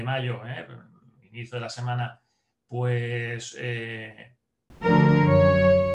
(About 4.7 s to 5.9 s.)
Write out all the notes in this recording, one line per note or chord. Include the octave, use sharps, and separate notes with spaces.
D2 D3 F3 A#4
F#2 C#5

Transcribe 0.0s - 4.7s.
mayo, eh, inicio de la semana, pues he